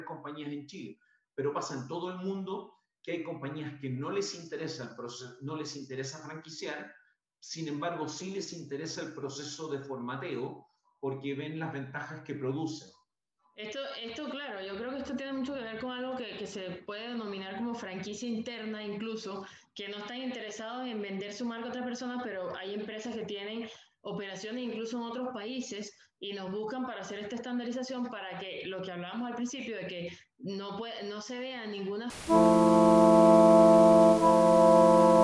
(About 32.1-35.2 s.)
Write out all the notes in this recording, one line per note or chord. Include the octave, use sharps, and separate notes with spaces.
F3 A3 E4
F3 A3 E4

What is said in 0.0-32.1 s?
compañías en Chile, pero pasa en todo el mundo que hay compañías que no les interesa, el proceso, no les interesa franquiciar, sin embargo, sí les interesa el proceso de formateo porque ven las ventajas que produce. Esto, esto, claro, yo creo que esto tiene mucho que ver con algo que, se puede denominar como franquicia interna incluso, que no están interesados en vender su marca a otras personas, pero hay empresas que tienen operaciones incluso en otros países y nos buscan para hacer esta estandarización para que lo que hablábamos al principio de que no se vea ninguna